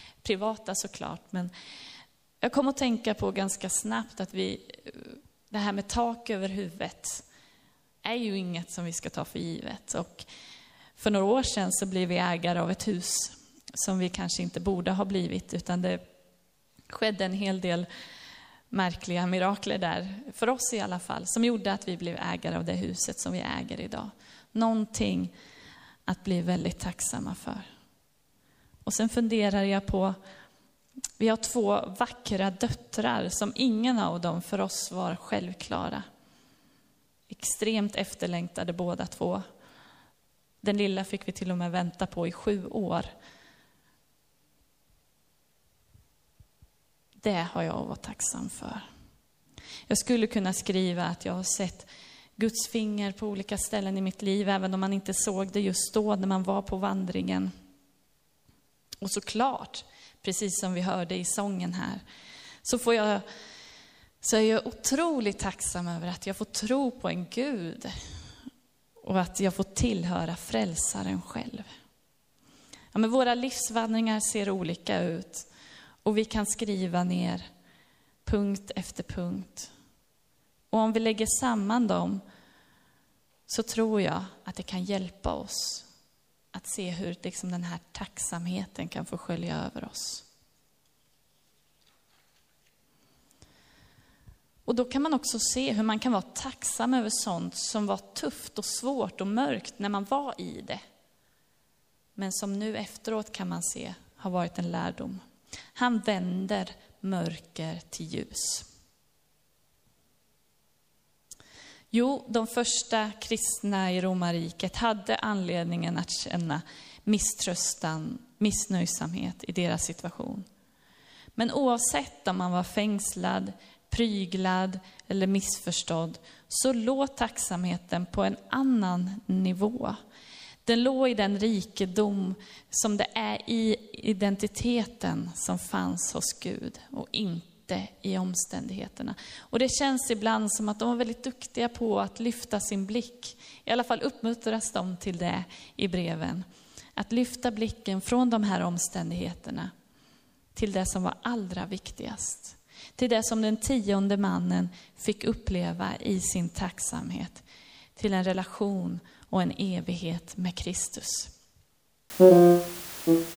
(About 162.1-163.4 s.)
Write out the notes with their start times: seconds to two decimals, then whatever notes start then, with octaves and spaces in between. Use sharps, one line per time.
162.20 F#3
162.31 F3
163.07 E3